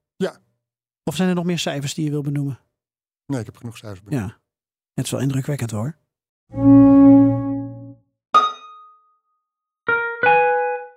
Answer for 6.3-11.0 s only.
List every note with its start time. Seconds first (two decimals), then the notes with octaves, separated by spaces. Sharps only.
6.54 A#1 C#4
8.34 D#6
9.88 A#4
10.23 B4 G#5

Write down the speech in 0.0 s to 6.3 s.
Ja. Of zijn er nog meer cijfers die je wil benoemen? nee, ik heb genoeg cijfers. benoemd. Ja. Het is wel indrukwekkend hoor.